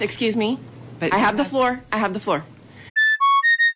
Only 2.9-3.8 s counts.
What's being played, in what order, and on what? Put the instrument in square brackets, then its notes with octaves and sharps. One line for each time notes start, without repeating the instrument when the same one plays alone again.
[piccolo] A6
C#6
A#6
A#6